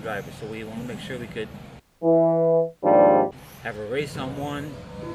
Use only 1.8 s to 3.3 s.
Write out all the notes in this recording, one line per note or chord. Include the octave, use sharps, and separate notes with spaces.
E3
D#2 G#2 F3 G3 D4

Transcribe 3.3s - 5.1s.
have a race on one,